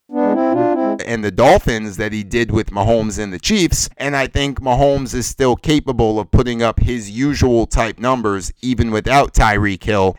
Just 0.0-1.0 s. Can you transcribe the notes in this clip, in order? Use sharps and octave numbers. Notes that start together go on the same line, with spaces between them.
B3 D4
G#3
C4 E4
B2 D4 F4
C4 E4
G#3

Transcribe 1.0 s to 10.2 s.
and the Dolphins that he did with Mahomes and the Chiefs, and I think Mahomes is still capable of putting up his usual type numbers even without Tyreek Hill.